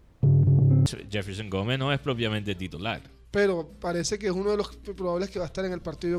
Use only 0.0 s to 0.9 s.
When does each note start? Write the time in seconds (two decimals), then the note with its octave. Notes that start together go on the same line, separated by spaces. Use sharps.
0.23 G2 C#3
0.47 C#3
0.59 G#2
0.71 C4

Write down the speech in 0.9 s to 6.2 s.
Jefferson Gómez no es propiamente titular. Pero parece que es uno de los probables que va a estar en el partido